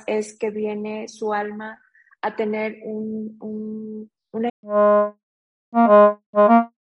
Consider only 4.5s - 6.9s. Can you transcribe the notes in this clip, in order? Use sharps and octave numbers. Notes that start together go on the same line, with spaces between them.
G#3
A#3
G#3
G#3
A#3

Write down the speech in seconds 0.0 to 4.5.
es que viene su alma a tener un, una